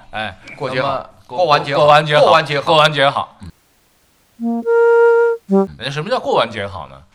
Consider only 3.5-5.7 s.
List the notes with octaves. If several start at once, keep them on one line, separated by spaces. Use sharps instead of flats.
A#3
A#4
G3